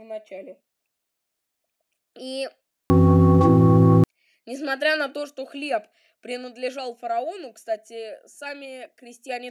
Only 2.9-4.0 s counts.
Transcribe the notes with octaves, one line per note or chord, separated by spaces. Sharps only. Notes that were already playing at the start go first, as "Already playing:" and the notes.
Already playing: F#2 E3 C4 F#4
A2 E3 C4 F#4